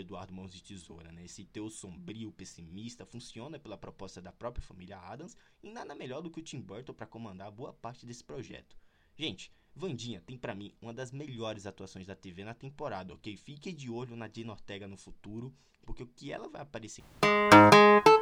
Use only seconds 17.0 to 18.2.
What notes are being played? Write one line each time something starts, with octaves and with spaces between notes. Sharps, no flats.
G#3
G#2
G#3
A4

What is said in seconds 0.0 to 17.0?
Eduardo Mãos de Tesoura, né? Esse teu sombrio, pessimista, funciona pela proposta da própria família Adams e nada melhor do que o Tim Burton para comandar boa parte desse projeto. Gente, Vandinha tem para mim uma das melhores atuações da TV na temporada, ok? Fique de olho na Jane Ortega no futuro, porque o que ela vai aparecer